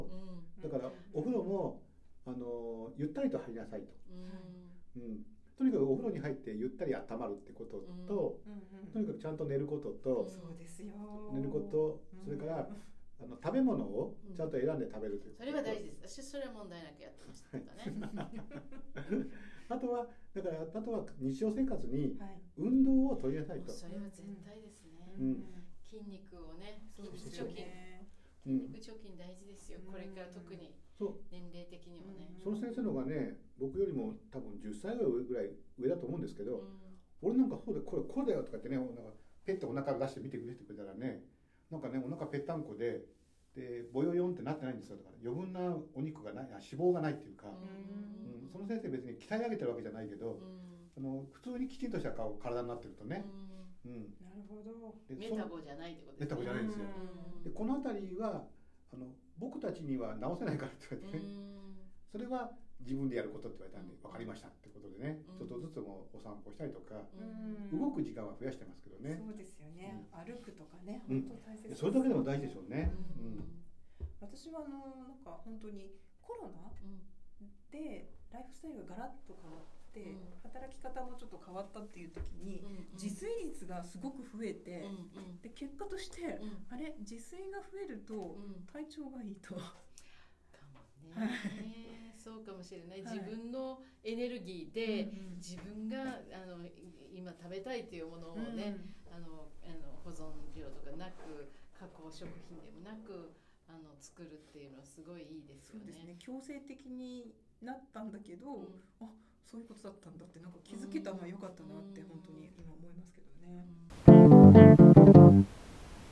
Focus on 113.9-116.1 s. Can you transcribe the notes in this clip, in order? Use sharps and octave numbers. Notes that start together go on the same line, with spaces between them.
D3 F3 A3
D3
G3 B3
G2
F3 A3
D3
D3 F3 A3
D3 E3 G3
G3
G2 D3 F3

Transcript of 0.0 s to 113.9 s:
うん。だからお風呂もあのゆったりと入りなさいと、うん。うん、とにかくお風呂に入ってゆったり温まるってことと、うんうんとにかくちゃんと寝ることと、そうですよ。寝ることそれからあの食べ物をちゃんと選んで食べるということ。それは大事です。私それは問題なくやってましたね、あとはだからあとは日常生活にはい。運動を取りなさいと、もうそれは絶対ですね、うん。筋肉をね筋肉筋肉貯金大事ですよ。これから特に。そう。年齢的にもね、その先生の方がね僕よりも多分10歳ぐらい上だと思うんですけど、うん。俺なんかそうでこれこうだよとかってねなんかペッてお腹出して見てくれてくれたらねなんかねお腹ぺったんこででボヨヨンってなってないんですよだから余分なお肉がないあ脂肪がないっていうか、うん。うん。その先生別に鍛え上げてるわけじゃないけど、うん。あの普通にきちんとした顔体になってるとね、うんなるほど。でメそタボじゃないってことですね。メタボじゃないんですよ。うん。でこの辺りはあの僕たちには治せないからって言われてね、それは自分でやることって言われたんでうん。分かりましたってことでね、うん。ちょっとずつもお散歩したりとか、うん。動く時間は増やしてますけどね、そうですよね。歩くとかねうん。本当大切ですそれだけでも大事でしょうね、ううん。ん私はあのなんか本当にコロナでライフスタイルがガラッと変わっ働き方もちょっと変わったっていう時に、うん自炊率がすごく増えて、うんで結果として、うん。あれ自炊が増えるとうん。体調がいいと、かもね。そうかもしれない。はい。自分のエネルギーでうん自分があのい今食べたいというものをね、あのあの保存料とかなく加工食品でもなくあの作るっていうのはすごいいいですよね。そうですね。強制的になったんだけど、うん、あそういうことだったんだってなんか気づけたのは良かったなって本当に今思いますけどね。